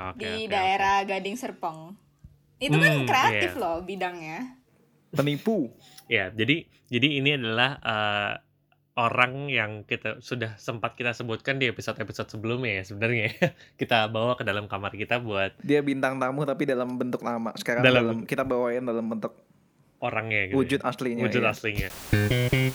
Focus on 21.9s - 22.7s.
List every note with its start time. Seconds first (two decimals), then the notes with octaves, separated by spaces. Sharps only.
22.13 G#2
22.30 B2
22.52 C3